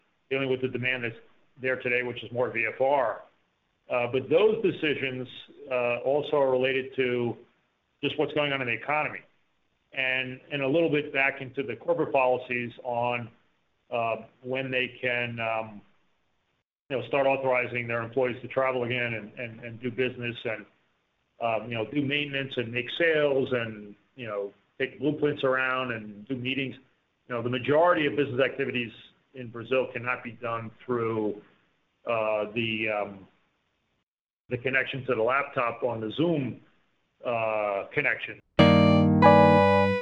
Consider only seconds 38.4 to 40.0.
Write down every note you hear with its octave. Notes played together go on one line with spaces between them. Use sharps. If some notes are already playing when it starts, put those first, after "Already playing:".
G2 D#3 A#3 D5
B4 D5 G#5 B5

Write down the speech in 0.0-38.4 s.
dealing with the demand that's there today, which is more VFR. Uh, but those decisions uh, also are related to just what's going on in the economy and a little bit back into the corporate policies on uh, when they can, um, you know, start authorizing their employees to travel again and do business and, um, you know, do maintenance and make sales and, you know, take blueprints around and do meetings. You know, the majority of business activities in Brazil cannot be done through the um, connection to the laptop on the Zoom uh, connection.